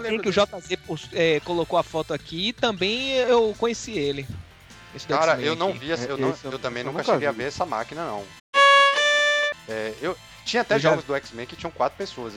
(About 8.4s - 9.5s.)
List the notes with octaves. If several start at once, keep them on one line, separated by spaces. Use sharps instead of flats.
C#5
D5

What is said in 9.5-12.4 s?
É, eu tinha até Eu já- jogos do X-Men que tinham quatro pessoas.